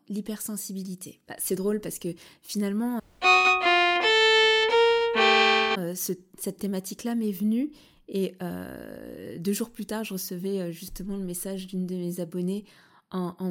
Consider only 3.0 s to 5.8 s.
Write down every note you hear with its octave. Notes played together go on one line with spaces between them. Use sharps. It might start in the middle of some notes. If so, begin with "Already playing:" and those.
F#4 D#6
F4
A4
A#4
A3 G4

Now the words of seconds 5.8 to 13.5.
euh, cette thématique-là m'est venue et euh, deux jours plus tard, je recevais euh, justement le message d'une de mes abonnées en,